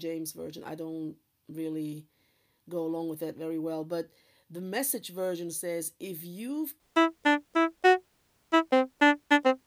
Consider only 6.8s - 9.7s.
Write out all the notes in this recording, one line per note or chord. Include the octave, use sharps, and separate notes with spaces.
E4
D4
E4
F#4
E4
C4
D4
D4
C4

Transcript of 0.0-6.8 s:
james version. I don't really go along with that very well. But the message version says if you've